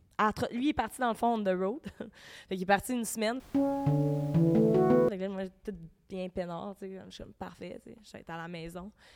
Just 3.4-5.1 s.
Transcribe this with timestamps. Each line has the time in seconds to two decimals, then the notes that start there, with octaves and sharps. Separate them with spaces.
3.55 C#4
3.86 D3
4.34 E3
4.55 A3
4.74 F#4
4.90 B3